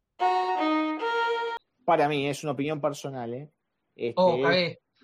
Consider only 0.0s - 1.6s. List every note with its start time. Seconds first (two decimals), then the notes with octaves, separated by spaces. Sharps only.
0.20 F#4 A#5
0.58 D#4
1.00 A#4